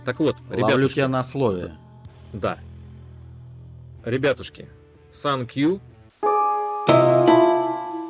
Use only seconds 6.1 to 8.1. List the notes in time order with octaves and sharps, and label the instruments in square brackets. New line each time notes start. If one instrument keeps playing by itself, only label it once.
[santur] G#4 D5
[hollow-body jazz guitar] C3 E4 D#5 [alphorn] F4
[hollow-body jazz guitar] E4 [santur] A5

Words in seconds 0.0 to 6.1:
Так вот, Ловлю ребятушки, тебя на слове. да. Ребятушки, Sun Q